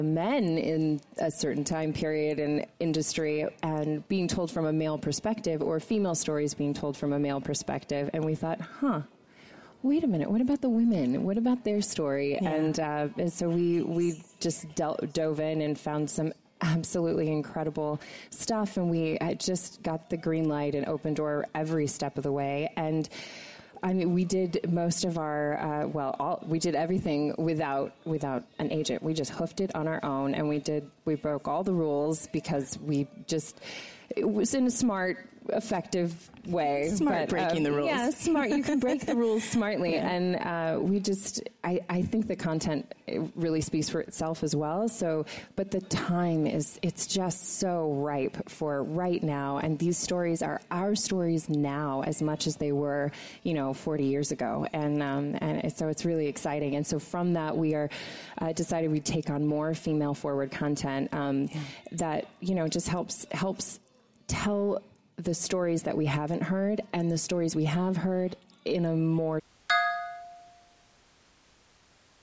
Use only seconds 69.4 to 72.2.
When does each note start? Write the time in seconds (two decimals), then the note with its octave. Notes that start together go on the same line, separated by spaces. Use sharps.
69.70 F5 D#6 F#6 G#6